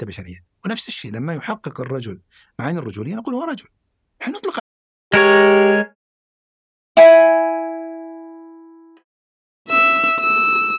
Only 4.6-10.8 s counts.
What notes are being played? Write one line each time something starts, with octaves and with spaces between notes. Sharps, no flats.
G#3 G4 A#4 C#5
E4 G#5
E5 E6
E6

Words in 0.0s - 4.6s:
بشرية. ونفس الشيء لما يحقق الرجل معاني الرجولية نقول هو رجل. إحنا نطلق